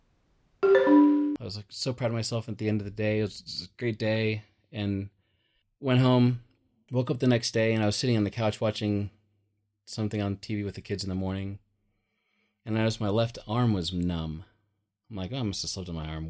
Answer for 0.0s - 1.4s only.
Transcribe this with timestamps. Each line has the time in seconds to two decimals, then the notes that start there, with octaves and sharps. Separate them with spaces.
0.63 G4
0.75 C5
0.87 D4